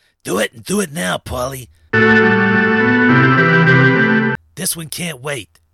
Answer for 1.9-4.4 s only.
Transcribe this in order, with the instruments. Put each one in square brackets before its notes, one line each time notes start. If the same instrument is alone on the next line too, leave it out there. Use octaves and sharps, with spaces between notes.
[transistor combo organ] A2 F#4 A4
G3
A2
B3
C3 E4 G4
E3 G4 B4
C3 G4 B4
A3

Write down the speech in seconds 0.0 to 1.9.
Do it and do it now, Polly.